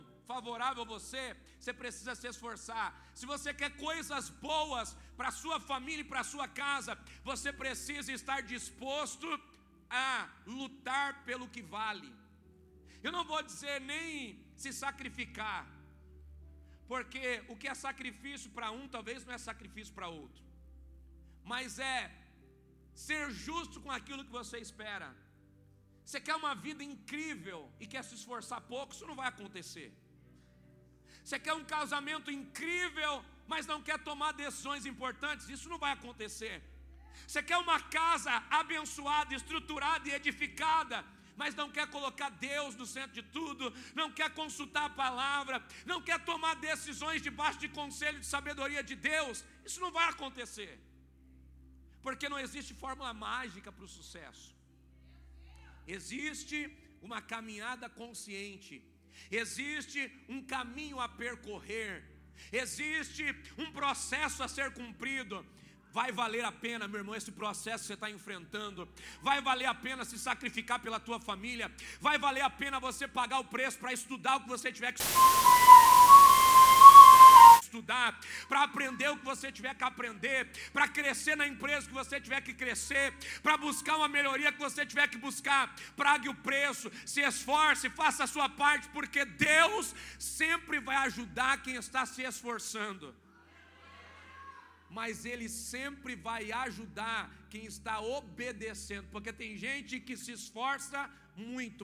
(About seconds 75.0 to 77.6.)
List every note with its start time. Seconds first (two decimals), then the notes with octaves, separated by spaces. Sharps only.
75.15 C6
75.43 B5
75.71 A#5
75.85 C6
75.89 B5
76.07 C#6
76.25 C6
76.54 C6
76.81 C#6
77.00 C6
77.18 C6
77.36 A#5